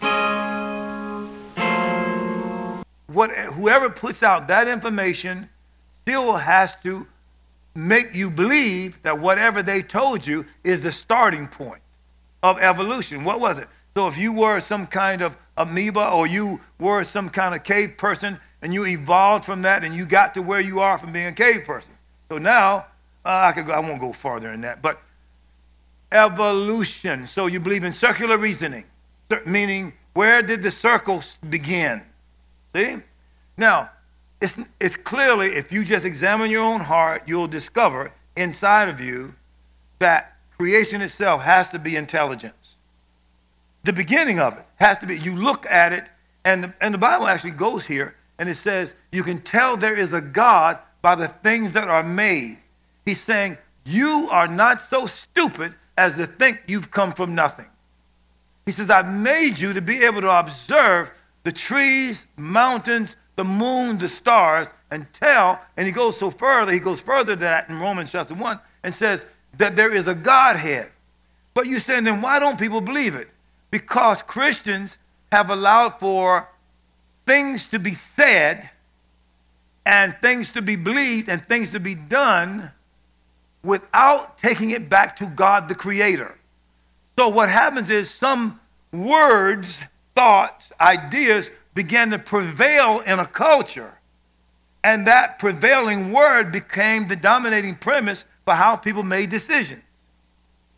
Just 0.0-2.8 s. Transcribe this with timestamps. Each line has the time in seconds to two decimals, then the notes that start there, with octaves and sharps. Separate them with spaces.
0.02 G#3 C#4 G#4 D#5
1.57 F3 F#3 A3 A#3 C5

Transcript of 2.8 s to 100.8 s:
what, whoever puts out that information still has to make you believe that whatever they told you is the starting point. of evolution. What was it? So if you were some kind of amoeba or you were some kind of cave person and you evolved from that and you got to where you are from being a cave person. So now uh, I could go, I won't go farther than that, but evolution. So you believe in circular reasoning, meaning where did the circles begin? See? Now, it's, it's clearly, if you just examine your own heart, you'll discover inside of you that creation itself has to be intelligence. The beginning of it has to be, you look at it, and the, and the Bible actually goes here, and it says, you can tell there is a God by the things that are made. He's saying, you are not so stupid as to think you've come from nothing. He says, I've made you to be able to observe the trees, mountains, the moon, the stars, and tell, and he goes so further, he goes further than that in Romans chapter 1 and says that there is a Godhead. But you say, then why don't people believe it? Because Christians have allowed for things to be said and things to be believed and things to be done without taking it back to God the Creator. So what happens is some words, thoughts, ideas began to prevail in a culture. And that prevailing word became the dominating premise for how people made decisions.